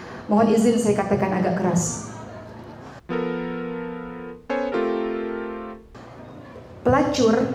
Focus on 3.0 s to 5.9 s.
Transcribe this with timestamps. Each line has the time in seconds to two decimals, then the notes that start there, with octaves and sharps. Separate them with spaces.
3.09 F3 B3 A4 A#4
4.49 B3 C#4 A4 C5 C#5 G#5
4.72 A3 C4 F4 G4 A4 A#4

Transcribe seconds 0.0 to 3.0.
Mohon izin saya katakan agak keras.